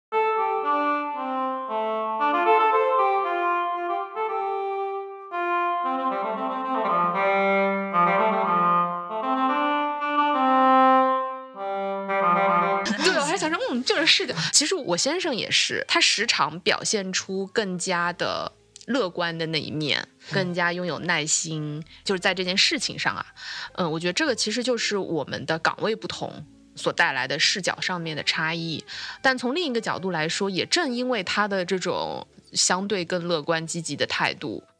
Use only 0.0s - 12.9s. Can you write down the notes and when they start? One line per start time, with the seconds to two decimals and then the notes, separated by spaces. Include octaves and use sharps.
0.12 A4
0.38 G4
0.64 D4
1.16 C4
1.69 A3
2.20 D4
2.33 F4
2.46 A4
2.59 A4
2.73 C5
2.98 G4
3.25 F4
3.76 F4
3.89 G4
4.16 A4
4.28 G4
5.32 F4
5.85 C4
5.98 C4
6.11 G3
6.24 A3
6.36 C4
6.50 C4
6.63 C4
6.75 A3
6.84 G3
6.89 F3
7.14 G3
7.93 F3
8.06 G3
8.19 A3
8.31 G3
8.44 F3
9.10 A3
9.23 C4
9.35 C4
9.49 D4
10.01 D4
10.17 D4
10.35 C4
11.56 G3
12.09 G3
12.22 F3
12.35 G3
12.48 F3
12.61 G3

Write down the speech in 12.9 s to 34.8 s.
对，我还想说，嗯，就是视角。其实我先生也是，他时常表现出更加的乐观的那一面，更加拥有耐心，就是在这件事情上啊，嗯，我觉得这个其实就是我们的岗位不同。所带来的视角上面的差异，但从另一个角度来说，也正因为他的这种相对更乐观积极的态度，